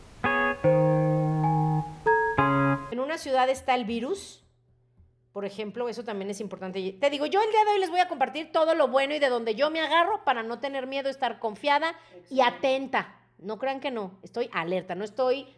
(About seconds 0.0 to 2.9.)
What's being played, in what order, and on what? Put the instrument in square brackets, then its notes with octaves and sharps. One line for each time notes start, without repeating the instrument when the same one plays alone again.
[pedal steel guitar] B3 G#4 C#5
[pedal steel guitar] D#3 [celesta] C5
[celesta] G#5
A4 A#5 G#6
[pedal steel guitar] C#3 C#4 G#4 [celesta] C6